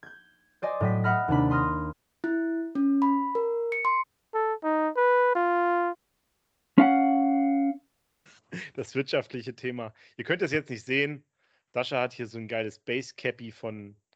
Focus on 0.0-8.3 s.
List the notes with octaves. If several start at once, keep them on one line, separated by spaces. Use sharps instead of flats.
G6 G#6
C5 D5 D#5 G#5
A2 F#3 D#5 G5 B6
E5 F#5 B5 D#6 F6 A#6
D#2 C3 D4 B5
B5 C6 D#6 F6 A#6
E4
C#4
B5
A#4
C#7
C6
A4
D#4
B4
F4
C#4 F5 F#5